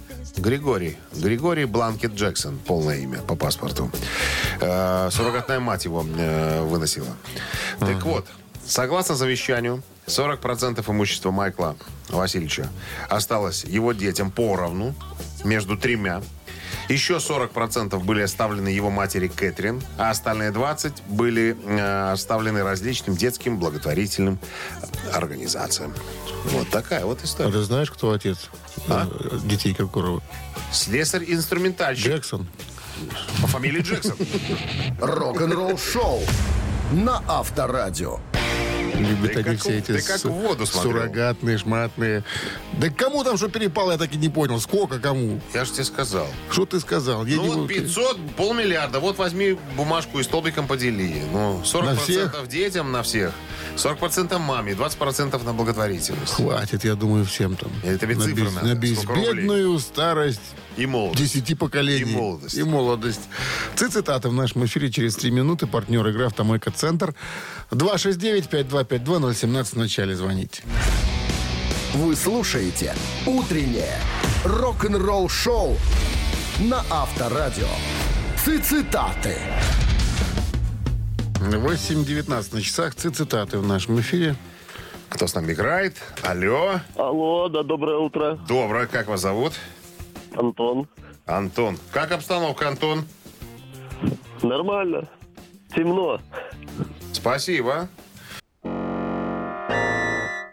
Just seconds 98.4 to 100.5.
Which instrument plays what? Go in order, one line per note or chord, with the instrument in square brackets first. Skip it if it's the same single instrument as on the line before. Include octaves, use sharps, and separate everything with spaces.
[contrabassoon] F#1 [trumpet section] G3 F4 D#5
[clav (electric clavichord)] A1 A#2 A#5 [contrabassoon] E2 [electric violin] A6 B6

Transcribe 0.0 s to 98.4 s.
Григорий. Григорий Бланкет Джексон. Полное имя по паспорту. Э, Суррогатная мать его э, выносила. Так вот, согласно завещанию, 40% имущества Майкла Васильевича осталось его детям поровну между тремя. Еще 40% были оставлены его матери Кэтрин, а остальные 20% были э, оставлены различным детским благотворительным организациям. Вот такая вот А история. ты знаешь, кто отец А? э, детей Киркорова? Слесарь-инструментальщик Джексон. по фамилии Джексон. Рок-н-ролл-шоу на Авторадио. Любят Ты они как все эти ты как в воду смотрел. суррогатные, шматные. Да кому там что перепало, я так и не понял. Сколько кому? Я же тебе сказал. Что ты сказал? Я Ну не вот буду- 500, полмиллиарда. Вот возьми бумажку и столбиком подели. Ну, 40% На всех? детям на всех, 40% маме, 20% на благотворительность. Хватит, я думаю, всем там. Это ведь на, цифры без- надо. на безбедную старость И молодость. десяти поколений. И молодость. И молодость. Цитаты в нашем эфире через три минуты. Партнер игры «Автомойка Центр». 269-5252-017 в начале звоните. Вы слушаете «Утреннее рок-н-ролл-шоу» на Авторадио. Цитаты. 8.19 на часах. Цитаты в нашем эфире. Кто с нами играет? Алло. Алло, да, доброе утро. Доброе. Как вас зовут? Антон. Антон. Как обстановка, Антон? Нормально. Темно. Спасибо.